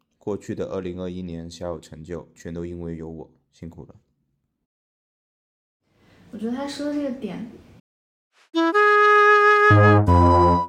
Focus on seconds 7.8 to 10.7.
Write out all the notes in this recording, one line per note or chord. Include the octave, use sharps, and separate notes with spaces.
E4
G#4
G#2
F2 B5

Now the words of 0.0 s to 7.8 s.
过去的二零二一年，小有成就，全都因为有我，辛苦了。我觉得他说的这个点